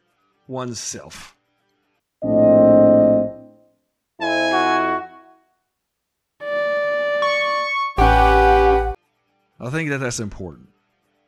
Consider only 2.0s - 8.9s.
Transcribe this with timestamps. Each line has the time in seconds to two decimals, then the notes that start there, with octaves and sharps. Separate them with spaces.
2.23 A#1 A2 A3 C4 D4 D#5
4.21 F2 C4 E4 G#5
4.53 F#4
6.44 D5
7.22 C#6
7.98 A1 C#4 G4 B4 F#5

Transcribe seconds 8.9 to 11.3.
I think that that's important.